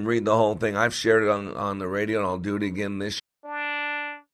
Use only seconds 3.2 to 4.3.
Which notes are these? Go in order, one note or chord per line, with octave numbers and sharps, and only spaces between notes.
D4